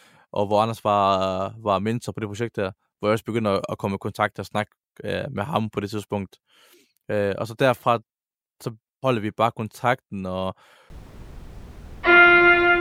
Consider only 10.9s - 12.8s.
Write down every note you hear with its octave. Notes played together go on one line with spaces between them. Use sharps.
F4 F5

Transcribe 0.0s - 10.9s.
og hvor Anders var, var mentor på det projekt der, hvor jeg også begyndte at, at komme i kontakt og snakke øh, med ham på det tidspunkt. Øh, og så derfra, så holder vi bare kontakten, og